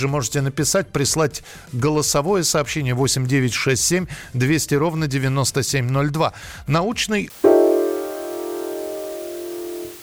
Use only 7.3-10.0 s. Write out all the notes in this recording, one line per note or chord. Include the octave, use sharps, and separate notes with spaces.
D#4 F4 G4 A4 C#5 E5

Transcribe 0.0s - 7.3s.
же можете написать, прислать голосовое сообщение 8967 200 ровно 9702. Научный